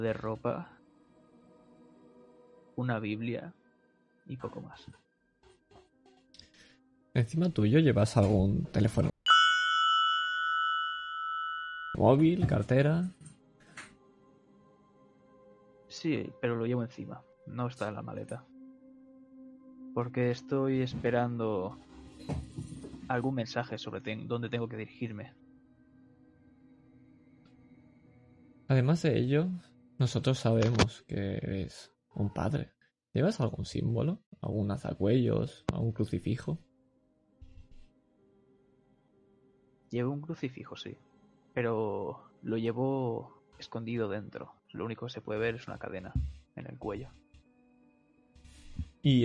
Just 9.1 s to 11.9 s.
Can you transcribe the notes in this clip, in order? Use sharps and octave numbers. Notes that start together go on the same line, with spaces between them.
E6 F#6 F#7